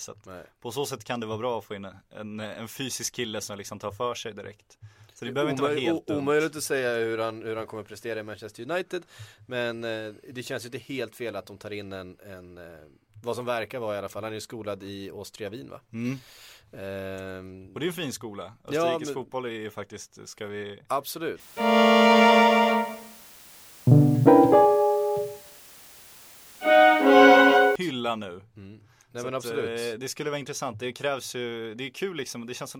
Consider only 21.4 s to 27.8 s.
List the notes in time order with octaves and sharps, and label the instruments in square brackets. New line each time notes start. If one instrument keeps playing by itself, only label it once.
[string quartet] A3 A#4 D5 F5
[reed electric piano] B2 D3
C#4 D4 E4 A#4 B4 G5
G#4 D5 G#5
[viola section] D#4 D#5 F#5
C#4 G#4 B4 C5 F#5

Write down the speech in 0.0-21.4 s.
Så på så sätt kan det vara bra att få in en, en fysisk kille som liksom tar för sig direkt. Så det behöver inte vara helt. Omöjligt att säga hur han, hur han kommer prestera i Manchester United. Men eh, det känns ju inte helt fel att de tar in en, en eh, vad som verkar vara i alla fall, han är ju skolad i Austria Wien va? Mm. Ehm, Och det är en fin skola. Ja, Österrikes men- fotboll är ju faktiskt, ska vi absolut.